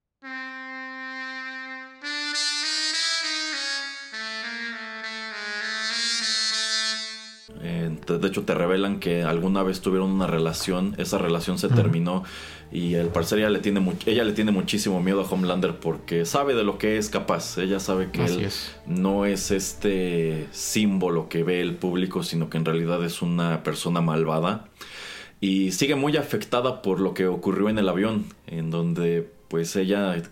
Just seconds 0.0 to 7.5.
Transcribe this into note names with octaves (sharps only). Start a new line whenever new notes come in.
C4
D4
D4
D#4
E4
D#4
C#4
A3
A#3
A3
A3
G#3
A3
A#3
A3
A3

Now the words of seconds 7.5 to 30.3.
Eh, de hecho, te revelan que alguna vez tuvieron una relación, esa relación se terminó y al parecer ella le, tiene ella le tiene muchísimo miedo a Homelander porque sabe de lo que es capaz. Ella sabe que Así él es. no es este símbolo que ve el público, sino que en realidad es una persona malvada. Y sigue muy afectada por lo que ocurrió en el avión, en donde pues ella